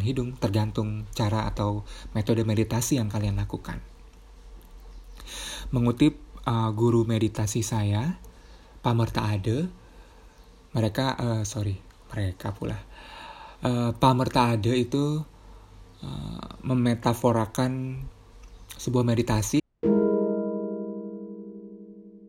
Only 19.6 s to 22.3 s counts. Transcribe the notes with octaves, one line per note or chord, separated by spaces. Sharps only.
G3 G#3 E4 A#4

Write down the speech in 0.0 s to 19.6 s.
hidung tergantung cara atau metode meditasi yang kalian lakukan. Mengutip uh, guru meditasi saya, Pak Merta Ade, mereka, uh, sorry, mereka pula. Uh, Pak Merta Ade itu uh, memetaforakan sebuah meditasi